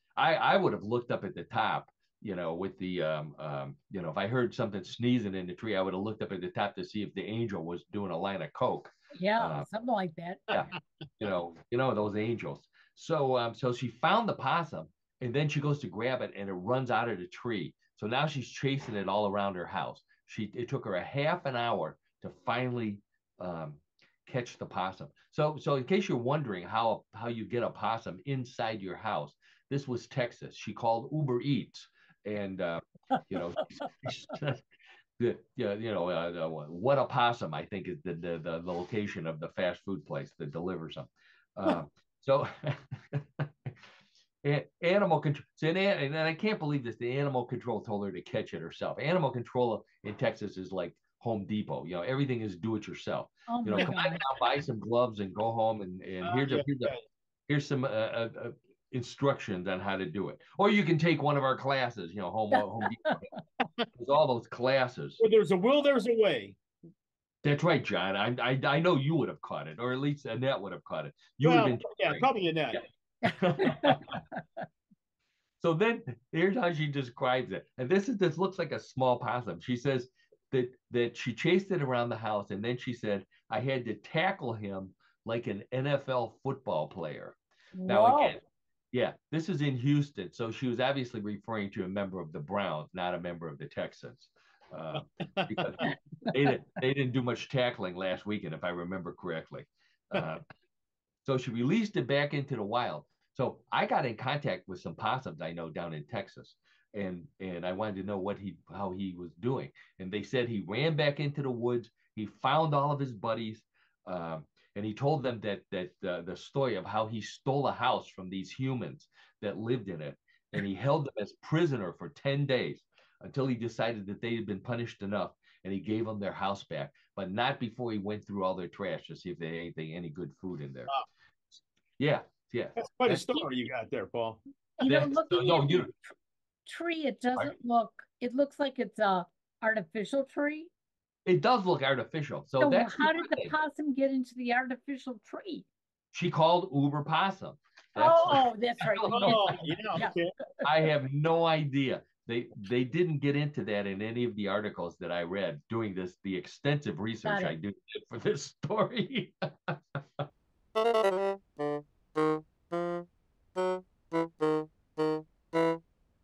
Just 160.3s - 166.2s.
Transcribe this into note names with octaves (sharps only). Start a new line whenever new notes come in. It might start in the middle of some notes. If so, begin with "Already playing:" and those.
A3
A#3
A3
G3
F#3
G3
D3
D#3
F3
F#3
E3
D#3
D#3
E3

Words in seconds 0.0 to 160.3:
I I would have looked up at the top, you know, with the um, um, you know, if I heard something sneezing in the tree, I would have looked up at the top to see if the angel was doing a line of coke. Yeah, uh, something like that. yeah, you know, you know those angels. So um, so she found the possum, and then she goes to grab it, and it runs out of the tree. So now she's chasing it all around her house. She it took her a half an hour to finally um, catch the possum. So, so in case you're wondering how how you get a possum inside your house, this was Texas. She called Uber Eats, and uh, you know, the yeah, you know, uh, what a possum. I think is the, the the location of the fast food place that delivers them. Uh, so. animal control. So and I can't believe this. The animal control told her to catch it herself. Animal control in Texas is like Home Depot. You know, everything is do it yourself. Oh you know, come on now, buy some gloves and go home and, and oh, here's, a, here's, a, here's some uh, uh, uh, instructions on how to do it. Or you can take one of our classes, you know, Home, uh, home There's all those classes. Where there's a will, there's a way. That's right, John. I, I I know you would have caught it, or at least Annette would have caught it. You well, would have been yeah, probably Annette. Yeah. so then here's how she describes it. And this is this looks like a small possum. She says that that she chased it around the house and then she said I had to tackle him like an NFL football player. Whoa. Now again, yeah, this is in Houston, so she was obviously referring to a member of the Browns, not a member of the Texans. Uh, because they, didn't, they didn't do much tackling last weekend, if I remember correctly. Uh, so she released it back into the wild. So I got in contact with some possums I know down in Texas and and I wanted to know what he how he was doing. And they said he ran back into the woods. He found all of his buddies, um, and he told them that that uh, the story of how he stole a house from these humans that lived in it, and he held them as prisoner for ten days until he decided that they had been punished enough, and he gave them their house back, but not before he went through all their trash to see if they had anything any good food in there. Wow. Yeah, yeah. That's quite a story you got there, Paul. You know, looking no, at, you, tree, it doesn't look, it looks like it's a artificial tree. It does look artificial. So, So that's how did the possum get into the artificial tree? she called Uber Possum. Oh, oh, that's right. Oh, yeah, okay. I have no idea. they they didn't get into that in any of the articles that I read doing this the extensive research I did for this story.